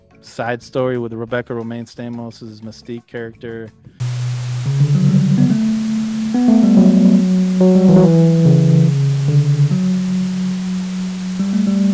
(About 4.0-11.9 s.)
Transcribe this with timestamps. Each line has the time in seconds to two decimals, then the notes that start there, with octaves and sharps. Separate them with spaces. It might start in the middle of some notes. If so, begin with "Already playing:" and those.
Already playing: B2
4.66 C#3
4.80 D3
4.95 F#3
5.09 G3
5.38 B3
5.50 A3
6.34 B3
6.48 A3
6.63 G3
6.77 F#3
7.60 F#3
7.75 G3
7.89 E3
7.96 F#3
8.03 E3
8.45 C#3
9.28 D3
9.71 F#3
11.39 G3
11.53 A3
11.67 G3